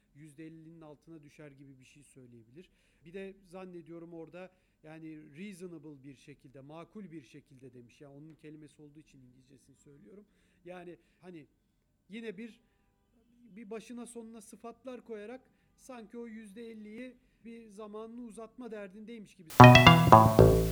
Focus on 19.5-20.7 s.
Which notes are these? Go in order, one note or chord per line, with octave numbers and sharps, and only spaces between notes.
B2 D#5
E5
E3 F5
A2
A1